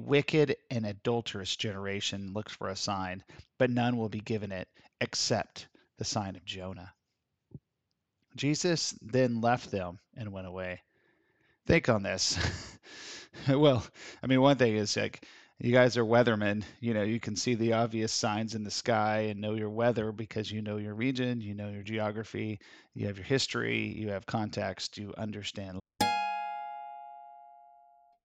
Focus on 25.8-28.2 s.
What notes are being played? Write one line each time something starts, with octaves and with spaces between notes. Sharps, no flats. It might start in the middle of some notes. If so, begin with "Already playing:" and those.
F5 G#5